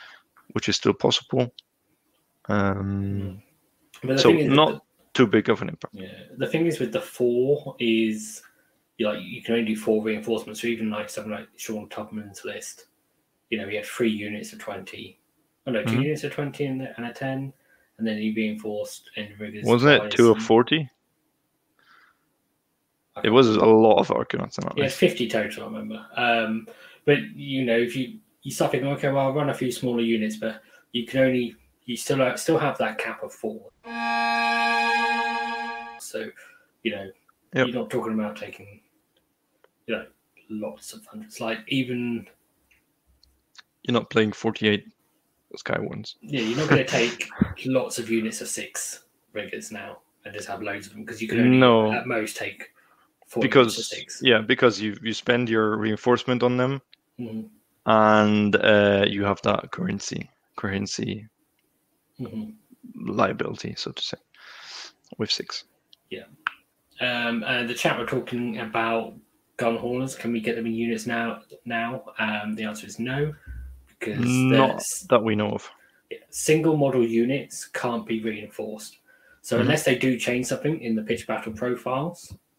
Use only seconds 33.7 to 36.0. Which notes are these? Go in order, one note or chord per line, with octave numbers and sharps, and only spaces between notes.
A#3 G#5